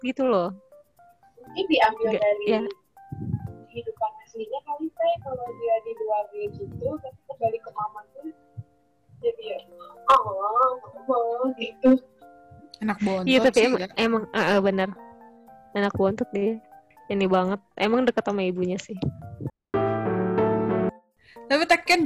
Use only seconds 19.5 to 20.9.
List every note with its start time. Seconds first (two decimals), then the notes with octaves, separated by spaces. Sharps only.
19.74 A2 G4
20.05 F#3 A3
20.37 A2 A4
20.69 F#3 A3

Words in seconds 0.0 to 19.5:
gitu loh. Ini diambil Nggak, dari ya. kehidupan aslinya kali teh. Kalau dia di luar gitu tapi kembali ke mama tuh jadi ya oh mama gitu enak bontot iya tapi sih emang, ya. emang eh, eh, bener anak bontot dia ini banget emang deket sama ibunya sih